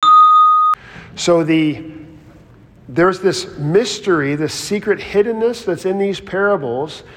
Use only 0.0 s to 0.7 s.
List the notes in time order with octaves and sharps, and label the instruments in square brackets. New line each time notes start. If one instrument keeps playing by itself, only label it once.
[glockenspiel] D#6